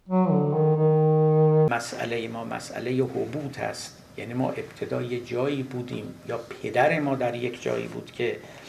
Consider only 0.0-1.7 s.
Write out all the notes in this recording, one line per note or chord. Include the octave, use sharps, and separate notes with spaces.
F#3
D3
D#3
D#3